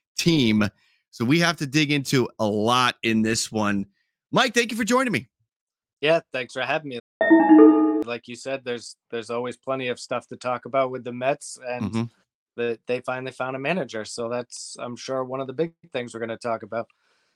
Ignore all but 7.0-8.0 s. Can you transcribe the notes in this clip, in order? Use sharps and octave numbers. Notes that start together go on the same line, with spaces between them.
E5
E4
D4
D#4
A4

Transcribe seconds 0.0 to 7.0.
team. So we have to dig into a lot in this one. Mike, thank you for joining me. Yeah, thanks for having me.